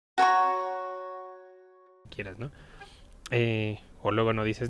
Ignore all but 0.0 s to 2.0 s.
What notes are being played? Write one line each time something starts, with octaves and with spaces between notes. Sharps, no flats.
F#4 C#5 A#5 C#6